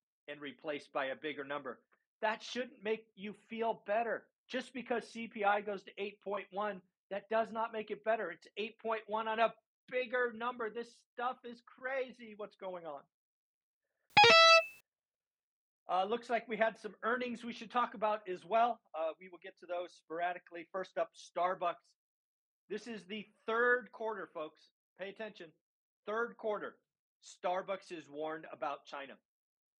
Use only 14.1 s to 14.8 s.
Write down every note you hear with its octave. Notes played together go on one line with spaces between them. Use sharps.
G#5
A#4
E5